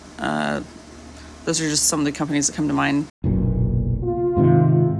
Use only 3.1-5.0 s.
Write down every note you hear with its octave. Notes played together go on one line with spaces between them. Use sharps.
F#1 B1 A#2
F4
G#2 C3 D#3